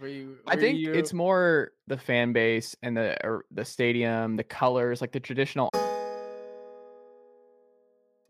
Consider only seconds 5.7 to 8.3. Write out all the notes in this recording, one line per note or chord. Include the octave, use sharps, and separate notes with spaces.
G#3 B3 G#4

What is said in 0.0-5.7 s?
Were you? I think you... it's more the fan base and the or the stadium, the colors, like the traditional